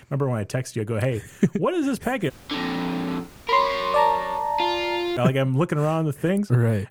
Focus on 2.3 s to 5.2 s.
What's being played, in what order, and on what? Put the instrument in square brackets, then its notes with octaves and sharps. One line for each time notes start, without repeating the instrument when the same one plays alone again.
[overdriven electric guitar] F2 D3
[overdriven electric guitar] A#4 C#5 [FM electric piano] B5 C6
[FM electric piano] D5 A5 A#5
[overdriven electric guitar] F4